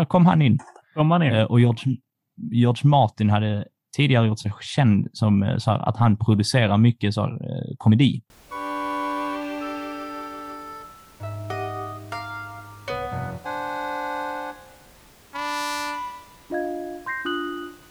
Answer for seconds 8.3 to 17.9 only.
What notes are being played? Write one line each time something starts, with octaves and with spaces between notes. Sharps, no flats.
D4 G4 B4 C#6
A4
G#2 E5
G4 D#5 F#5 D6
F5 A#5 D6
C2 B3 B4 C#5
F1 G2
D4 C5 F#5 G#5
D4 B5
D4 F4 D#5 F5 G#6
C6 G6 A#6 C7
D4 F4 D#6 F#6 F#7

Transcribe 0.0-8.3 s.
kom han in. om man är. Eh, och George, George Martin hade tidigare gjort sig känd som eh, så här, att han producerar mycket så här, eh, komedi